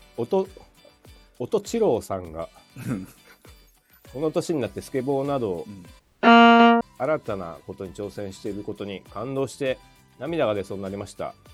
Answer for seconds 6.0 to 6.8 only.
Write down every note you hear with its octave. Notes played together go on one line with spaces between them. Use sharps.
A#3